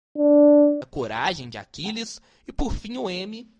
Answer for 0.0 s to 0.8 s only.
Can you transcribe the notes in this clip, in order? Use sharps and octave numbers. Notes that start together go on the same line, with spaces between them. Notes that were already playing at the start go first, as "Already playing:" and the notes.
D4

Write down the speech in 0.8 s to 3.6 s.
a coragem de Aquiles. E por fim o M,